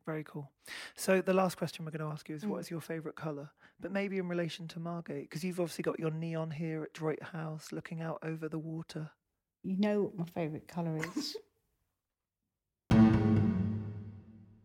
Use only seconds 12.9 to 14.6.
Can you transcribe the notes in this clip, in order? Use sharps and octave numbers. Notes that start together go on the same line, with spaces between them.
A2
G#2
F#2